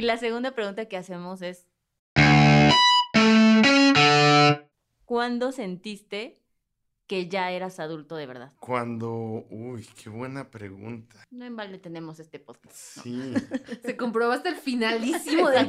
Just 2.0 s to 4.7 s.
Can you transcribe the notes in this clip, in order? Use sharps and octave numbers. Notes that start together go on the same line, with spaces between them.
D2
B5
A3
C#4
D3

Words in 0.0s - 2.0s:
la segunda pregunta que hacemos es,